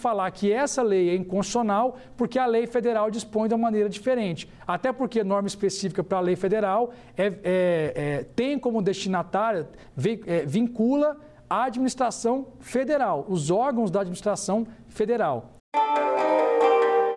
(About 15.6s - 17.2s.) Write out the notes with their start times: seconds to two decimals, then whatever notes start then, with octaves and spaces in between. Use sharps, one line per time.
15.74 D4 A4
15.95 C3 D5
16.06 C5
16.17 G3 C4 D#4
16.28 C5
16.39 D3 A#4
16.61 A3 C4 G4
16.82 G3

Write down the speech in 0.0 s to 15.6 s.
falar que essa lei é inconstitucional porque a lei federal dispõe de uma maneira diferente. Até porque norma específica para a lei federal é, é, é, tem como destinatária, é, vincula a administração federal, os órgãos da administração federal,